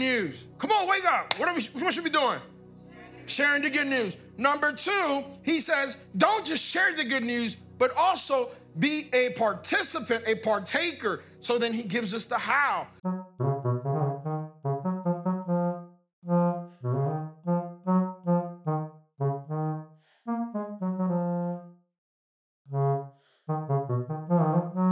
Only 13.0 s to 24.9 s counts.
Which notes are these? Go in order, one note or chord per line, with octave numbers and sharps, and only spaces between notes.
F#3
B2
C#3
B2
C#3
D#3
C#3
D#3
C#3
F#3
F3
F#3
F3
F3
B2
C#3
D#3
F3
F#3
F3
D#3
C#3
D#3
A#3
G#3
F#3
F#3
F3
C#3
D#3
C#3
B2
D#3
F3
D#3
F3
F#3